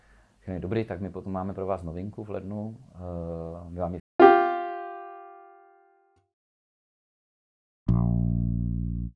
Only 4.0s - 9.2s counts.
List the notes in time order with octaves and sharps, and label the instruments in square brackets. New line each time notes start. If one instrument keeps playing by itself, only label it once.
[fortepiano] F4 G4
[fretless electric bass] A#1